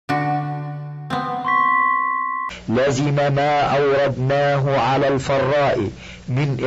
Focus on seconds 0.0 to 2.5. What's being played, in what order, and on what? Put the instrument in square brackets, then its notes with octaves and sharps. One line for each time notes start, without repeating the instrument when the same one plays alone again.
[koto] D3 F#4
B3 C4
[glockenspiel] C6 C#6 B6